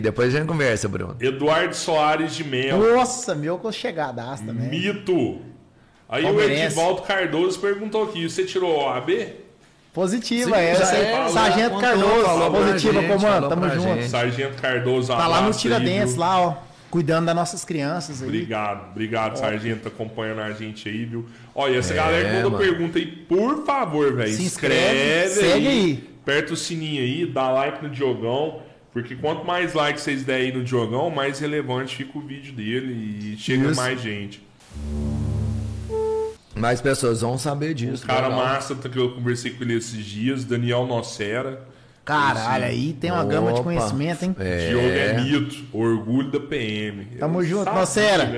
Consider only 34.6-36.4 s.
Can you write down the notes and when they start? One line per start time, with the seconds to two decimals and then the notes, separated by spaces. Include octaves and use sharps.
34.71 D2 G#2
35.91 A4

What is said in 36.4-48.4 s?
Mais pessoas vão saber disso. Um cara legal. massa que eu conversei com ele esses dias, Daniel Nocera. Caralho, aí tem uma gama de Opa. conhecimento, hein? É. Diogo é mito, orgulho da PM. Tamo Eu junto, Nocera, velho.